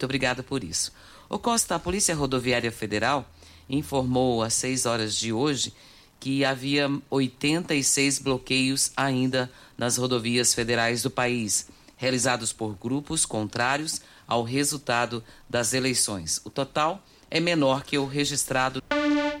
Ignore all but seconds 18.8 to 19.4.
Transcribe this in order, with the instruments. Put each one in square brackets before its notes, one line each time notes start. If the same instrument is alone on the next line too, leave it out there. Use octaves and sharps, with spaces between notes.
[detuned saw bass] D4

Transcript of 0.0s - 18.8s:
obrigada por isso. O Costa, a Polícia Rodoviária Federal informou às 6 horas de hoje que havia 86 bloqueios ainda nas rodovias federais do país, realizados por grupos contrários ao resultado das eleições. O total é menor que o registrado